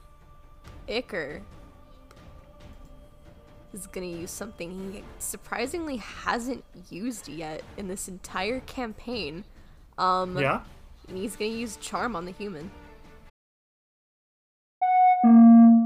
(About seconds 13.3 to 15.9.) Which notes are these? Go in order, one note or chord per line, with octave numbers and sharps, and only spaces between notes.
F#5
A#3